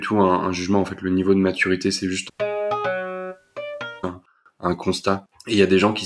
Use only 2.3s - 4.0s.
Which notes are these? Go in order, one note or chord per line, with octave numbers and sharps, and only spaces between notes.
G#3
G#4
F#3
D5
A#4